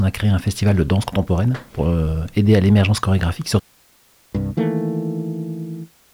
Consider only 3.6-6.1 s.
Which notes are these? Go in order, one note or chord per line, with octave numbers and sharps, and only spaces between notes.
C2 G2
D#3 E3 A3 A#3